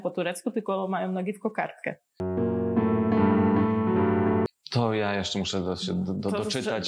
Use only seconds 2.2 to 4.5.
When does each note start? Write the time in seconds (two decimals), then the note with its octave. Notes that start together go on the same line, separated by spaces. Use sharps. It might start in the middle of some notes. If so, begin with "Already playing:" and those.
Already playing: F#2 F#3
2.37 A#2 A#3
2.77 A2 A3
3.12 A3
3.17 G2 G3
3.56 A2 A3
3.87 F#3
3.96 G2 G3
4.26 A3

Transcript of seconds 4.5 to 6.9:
To ja jeszcze muszę do, do, do, doczytać.